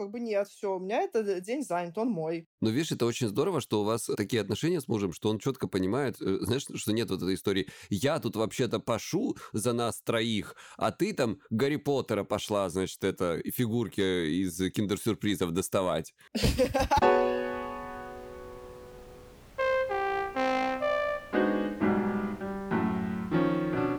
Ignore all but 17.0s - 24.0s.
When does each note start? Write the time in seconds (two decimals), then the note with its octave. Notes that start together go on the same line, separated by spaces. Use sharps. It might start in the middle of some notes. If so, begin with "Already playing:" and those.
17.02 B3 F#4 G#4 B4 C#5 A5
19.59 C5
19.90 G4
20.36 C4
20.82 D5
21.33 G#3 B3 D4 D#4 F#4 C5
21.80 B1 G#2 B2 G3
22.40 G3
22.71 F#2 A2 A3
23.31 D#3 F3 C#4
23.73 B2 C#4 D4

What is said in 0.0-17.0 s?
как бы нет, все, у меня этот день занят, он мой. Но видишь, это очень здорово, что у вас такие отношения с мужем, что он четко понимает, э, знаешь, что нет вот этой истории. Я тут вообще-то пашу за нас троих, а ты там Гарри Поттера пошла, значит, это фигурки из киндер-сюрпризов доставать.